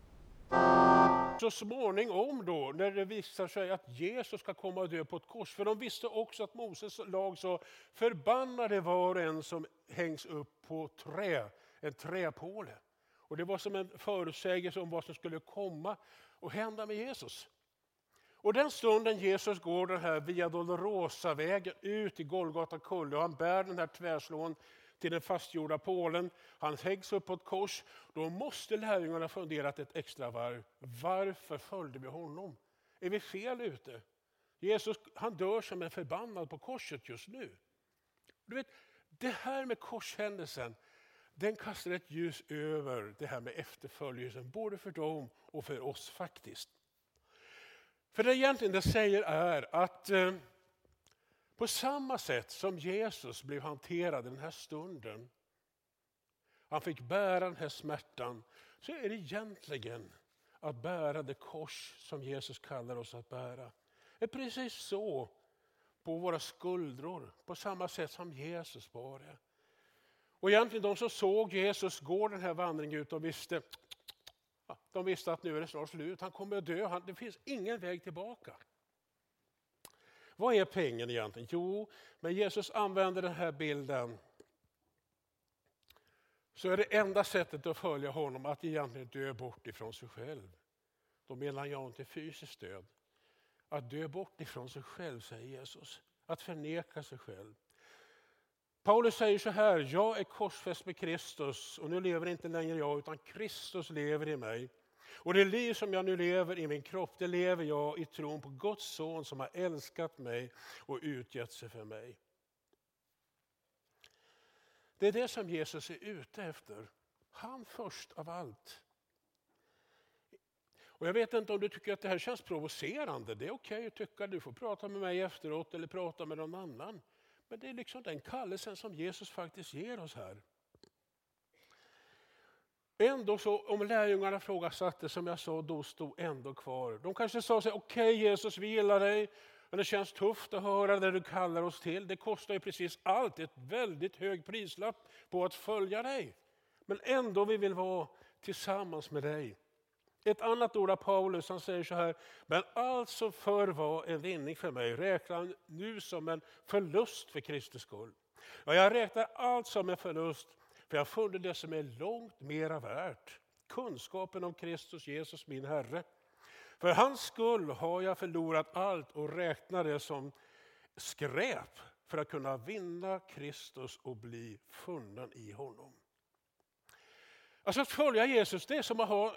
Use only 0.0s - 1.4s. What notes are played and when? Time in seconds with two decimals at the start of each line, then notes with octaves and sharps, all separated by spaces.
0.52 F2 C3 F3 F#3 G4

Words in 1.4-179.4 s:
så småningom då, när det visar sig att Jesus ska komma och dö på ett kors, för de visste också att Moses lag sa förbannade var och en som hängs upp på trä, en träpåle. Och det var som en förutsägelse om vad som skulle komma och hända med Jesus. Och den stunden Jesus går den här Via Dolorosa-vägen ut i Golgata kulle och han bär den här tvärslån till den fastgjorda pålen. Han häggs upp på ett kors. Då måste lärjungarna funderat ett extra varv. Varför följde vi honom? Är vi fel ute? Jesus han dör som en förbannad på korset just nu. Du vet, det här med korshändelsen, den kastar ett ljus över det här med efterföljelsen, både för dem och för oss faktiskt. För det egentligen det säger är att eh, på samma sätt som Jesus blev hanterad i den här stunden, han fick bära den här smärtan, så är det egentligen att bära det kors som Jesus kallar oss att bära. Det är precis så på våra skuldror, på samma sätt som Jesus bar det. Och egentligen de som såg Jesus gå den här vandringen ut, de visste, de visste att nu är det snart slut, han kommer att dö, det finns ingen väg tillbaka. Vad är pengen egentligen? Jo, men Jesus använder den här bilden så är det enda sättet att följa honom att egentligen dö bort ifrån sig själv. Då menar jag inte fysiskt död. Att dö bort ifrån sig själv, säger Jesus. Att förneka sig själv. Paulus säger så här, jag är korsfäst med Kristus och nu lever inte längre jag utan Kristus lever i mig. Och det liv som jag nu lever i min kropp, det lever jag i tron på Guds son som har älskat mig och utgett sig för mig. Det är det som Jesus är ute efter. Han först av allt. Och Jag vet inte om du tycker att det här känns provocerande. Det är okej okay att tycka, du får prata med mig efteråt eller prata med någon annan. Men det är liksom den kallelsen som Jesus faktiskt ger oss här. Ändå så, om lärjungarna frågasatte, som jag sa, då stod ändå kvar. De kanske sa sig, okej okay, Jesus, vi gillar dig, men det känns tufft att höra det du kallar oss till. Det kostar ju precis allt, ett väldigt hög prislapp på att följa dig. Men ändå vi vill vara tillsammans med dig. Ett annat ord av Paulus, han säger så här, men allt som förr var en vinning för mig räknar nu som en förlust för Kristi skull. Ja, jag räknar allt som en förlust för jag har funnit det som är långt mera värt. Kunskapen om Kristus Jesus min Herre. För hans skull har jag förlorat allt och räknar det som skräp för att kunna vinna Kristus och bli funnen i honom. Alltså att följa Jesus det är som att ha